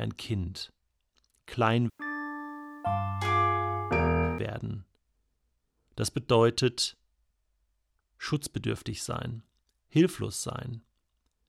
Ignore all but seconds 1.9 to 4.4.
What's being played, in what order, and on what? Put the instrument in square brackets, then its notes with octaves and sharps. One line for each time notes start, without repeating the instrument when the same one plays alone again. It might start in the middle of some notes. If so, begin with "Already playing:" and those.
[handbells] D4 D6 A6
[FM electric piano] G2 F5 [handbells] A5 C6 D6
[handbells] F4 F#5 C6 [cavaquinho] G#4 G#5 D6
[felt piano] E1 D7 [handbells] A#5 G6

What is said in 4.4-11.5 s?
werden. Das bedeutet schutzbedürftig sein, hilflos sein,